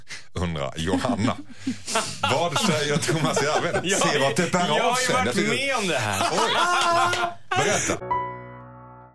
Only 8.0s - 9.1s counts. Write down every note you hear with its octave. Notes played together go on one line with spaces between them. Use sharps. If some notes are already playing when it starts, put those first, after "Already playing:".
Already playing: B1 B2 B3 F#4 C#5
B5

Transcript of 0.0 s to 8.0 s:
Undrar Johanna. Vad säger Thomas Järvheden? Se vart det bär jag av har ju varit Jag tycker- med om det här. Berätta.